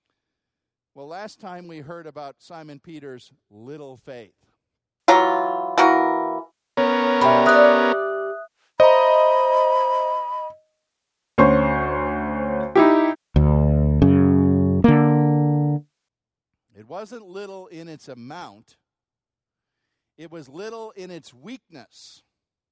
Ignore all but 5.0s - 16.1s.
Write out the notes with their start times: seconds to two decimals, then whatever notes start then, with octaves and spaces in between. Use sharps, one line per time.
5.08 E3 F#3 F4 A#5
5.78 E3 A#3 F#4 A#4
6.77 B3 C#4 A#4 C#5
7.21 B2 G3 C5 E5 G5 B5
7.46 G3 D5 E5 D#6 F#6
8.80 C5 D#5 E5 A#5 B5
11.38 D2 C#4 C5 C#6
12.75 D#4 E4 G4
13.36 D2
14.02 F#2 C#3
14.84 D3 A#3